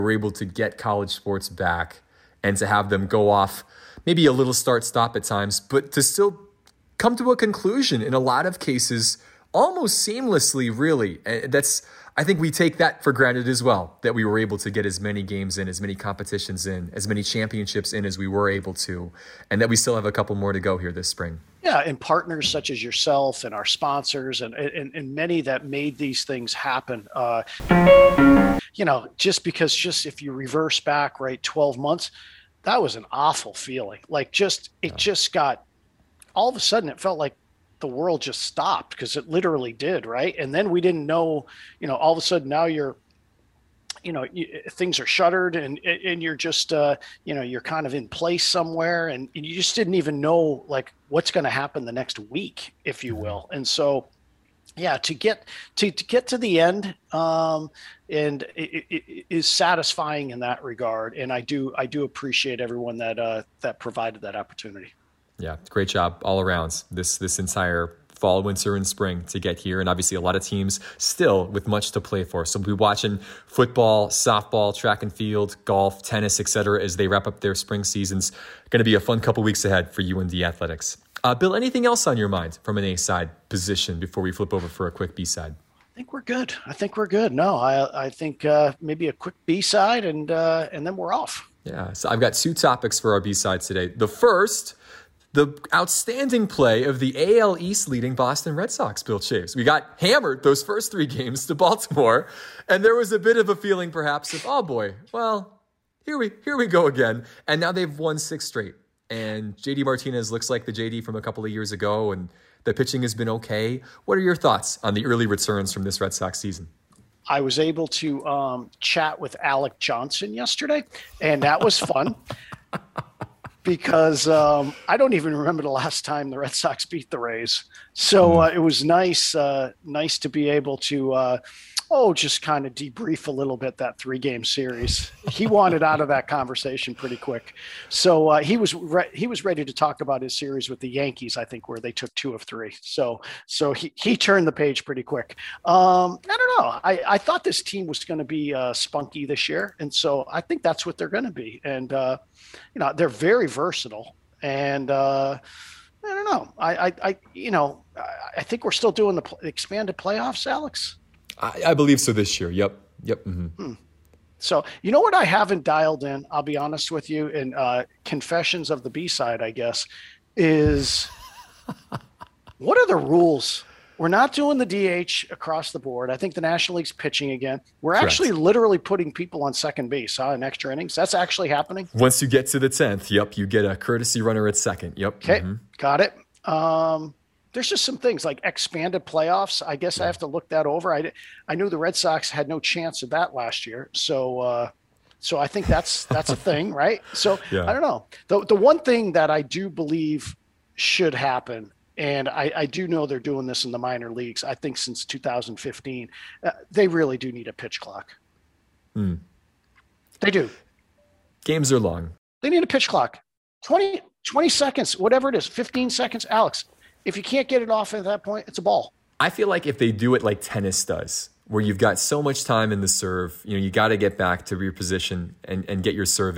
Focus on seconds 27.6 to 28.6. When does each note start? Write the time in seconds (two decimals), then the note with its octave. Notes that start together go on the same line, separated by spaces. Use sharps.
27.71 F3
27.87 C#5
28.18 C#3
28.37 G2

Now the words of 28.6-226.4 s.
you know, just because just if you reverse back right twelve months, that was an awful feeling. Like just it just got all of a sudden it felt like the world just stopped because it literally did, right? And then we didn't know, you know, all of a sudden now you're you know you, things are shuttered and and you're just uh, you know you're kind of in place somewhere and, and you just didn't even know like what's going to happen the next week if you will. And so yeah to get to, to get to the end um, and it, it, it is satisfying in that regard. And i do i do appreciate everyone that uh, that provided that opportunity yeah, great job all around this this entire fall, winter, and spring to get here. And obviously, a lot of teams still with much to play for. So we'll be watching football, softball, track and field, golf, tennis, etc. as they wrap up their spring seasons. Going to be a fun couple weeks ahead for UND athletics. Uh, Bill, anything else on your mind from an A side position before we flip over for a quick B side? I think we're good. I think we're good. No, I I think uh, maybe a quick B side and uh, and then we're off. Yeah. So I've got two topics for our B side today. The first the outstanding play of the AL East leading Boston Red Sox, Bill Chaves. We got hammered those first three games to Baltimore, and there was a bit of a feeling perhaps of, oh boy, well, here we here we go again. And now they've won six straight. And JD Martinez looks like the JD from a couple of years ago, and the pitching has been okay. What are your thoughts on the early returns from this Red Sox season? I was able to um, chat with Alec Johnson yesterday, and that was fun. Because um, I don't even remember the last time the Red Sox beat the Rays. So mm. uh, it was nice, uh, nice to be able to, uh, oh, just kind of debrief a little bit that three game series. He wanted out of that conversation pretty quick, so uh, he was re- he was ready to talk about his series with the Yankees. I think where they took two of three. So so he he turned the page pretty quick. Um, I don't know. I I thought this team was going to be uh, spunky this year, and so I think that's what they're going to be. And uh, you know, they're very versatile. And uh, I don't know. I, I, I, you know, I think we're still doing the expanded playoffs, Alex. I, I believe so this year. Yep. Yep. Mm-hmm. Hmm. So, you know what I haven't dialed in, I'll be honest with you, in uh, Confessions of the B side, I guess, is what are the rules? We're not doing the DH across the board. I think the National League's pitching again. We're Correct. actually literally putting people on second base huh, in extra innings. That's actually happening. Once you get to the 10th, yep, you get a courtesy runner at second. Yep. Okay, mm-hmm. got it. Um, there's just some things like expanded playoffs. I guess yeah. I have to look that over. I, I knew the Red Sox had no chance of that last year. So, uh, so I think that's that's a thing, right? So yeah. I don't know. The the one thing that I do believe should happen, and I, I do know they're doing this in the minor leagues. I think since 2015, uh, they really do need a pitch clock. Mm. They do. Games are long. They need a pitch clock. 20, 20 seconds, whatever it is, 15 seconds. Alex, if you can't get it off at that point, it's a ball. I feel like if they do it like tennis does, where you've got so much time in the serve, you know, you got to get back to your position and, and get your serve